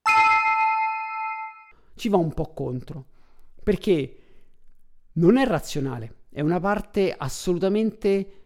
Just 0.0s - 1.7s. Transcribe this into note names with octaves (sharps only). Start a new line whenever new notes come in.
A5 E6 C7 D#7